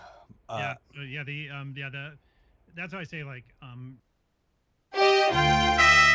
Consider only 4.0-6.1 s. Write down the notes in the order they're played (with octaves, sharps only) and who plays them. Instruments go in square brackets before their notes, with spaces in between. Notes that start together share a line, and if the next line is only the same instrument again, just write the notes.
[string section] G4 D#5
D2 F4 G5
[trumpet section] D#5 E5